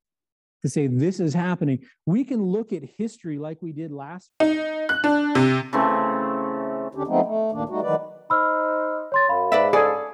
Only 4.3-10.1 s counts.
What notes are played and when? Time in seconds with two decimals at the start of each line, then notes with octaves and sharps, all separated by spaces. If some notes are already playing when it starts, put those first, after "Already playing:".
4.40 D#4
4.89 F#6
5.04 D4
5.35 C3
5.73 C#3 E3 A3 C4
6.95 D#2 D3 C#4 D4 G4
7.07 F3 G#3 A3 B3 C4 D#4
7.25 A3
7.52 D2 G2 A#2 D#3 A#3 D4
7.69 G3 A3 D#4 F#4
7.82 D#3 E3 F#3 G#3 B4 D5
8.30 D#4 C5 B5 E6 F6
9.12 C#5 C6 A6
9.29 F#2 F5 B5
9.52 G#2 B4 D5 E5
9.73 G#4 A4 D5